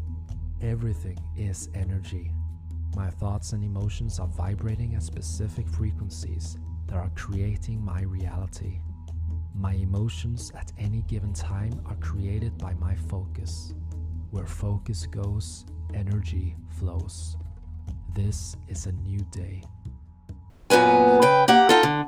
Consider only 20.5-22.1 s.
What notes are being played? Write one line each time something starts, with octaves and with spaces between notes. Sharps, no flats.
F#2 A#2 B3 B4 G#5
C#3 B4 G5
A#3 G4 F#5
D#4 F4 A4
D3